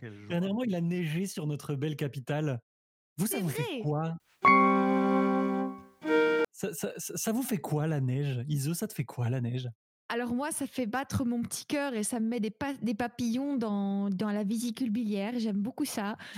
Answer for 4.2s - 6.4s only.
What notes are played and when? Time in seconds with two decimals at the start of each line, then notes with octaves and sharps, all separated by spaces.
4.45 G3 C4 C#6 C7 C#7
6.04 D#4 A#4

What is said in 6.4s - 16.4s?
Ça, ça- ça- ça vous fait quoi la neige? Ise, ça te fait quoi la neige? Alors moi, ça fait battre mon petit cœur et ça me met des, pa- des papillons dans, dans la vésicule biliaire. J'aime beaucoup ça.